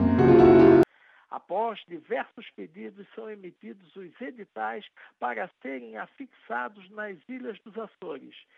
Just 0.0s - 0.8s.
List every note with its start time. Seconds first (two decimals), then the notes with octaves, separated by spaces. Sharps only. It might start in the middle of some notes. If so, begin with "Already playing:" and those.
Already playing: F#2 A#3 C4
0.18 C#3 F3 F#4
0.28 F4
0.38 E4 F#4
0.59 F4 G4